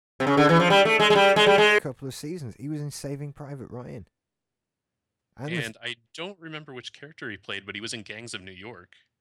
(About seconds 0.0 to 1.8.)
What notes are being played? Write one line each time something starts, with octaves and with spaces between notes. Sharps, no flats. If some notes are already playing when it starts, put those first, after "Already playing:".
C3
C#3
D3
E3
F3
G3
A3
G#3
G#3
G3
G#3
G3
G#3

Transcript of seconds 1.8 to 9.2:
couple of seasons. He was in Saving Private Ryan. And, And I don't remember which character he played, but he was in Gangs of New York.